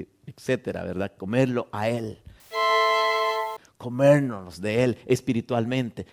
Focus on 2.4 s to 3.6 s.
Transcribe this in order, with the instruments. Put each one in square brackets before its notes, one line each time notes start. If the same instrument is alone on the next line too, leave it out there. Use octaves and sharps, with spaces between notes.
[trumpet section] A4 [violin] E5 C6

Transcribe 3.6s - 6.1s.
comernos de Él espiritualmente.